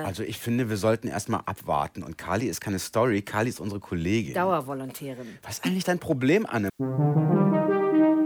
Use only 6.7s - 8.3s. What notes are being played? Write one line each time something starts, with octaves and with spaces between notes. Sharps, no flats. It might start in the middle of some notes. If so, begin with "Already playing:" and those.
C3
D3
D#3
F3
G3
D#4
G4
D#4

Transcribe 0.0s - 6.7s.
Also ich finde, wir sollten erstmal abwarten. Und Kali ist keine Story, Kali ist unsere Kollegin. Dauervolontärin. Was ist eigentlich dein Problem, Anne?